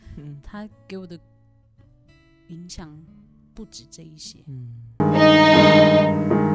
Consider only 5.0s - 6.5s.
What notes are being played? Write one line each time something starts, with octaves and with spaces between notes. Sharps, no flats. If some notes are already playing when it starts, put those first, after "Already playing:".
Already playing: G2 D#3 G#3
D#4
G2 D#3 G#3
D#3 G#3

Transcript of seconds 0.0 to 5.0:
嗯。他给我的影响不止这一些，嗯。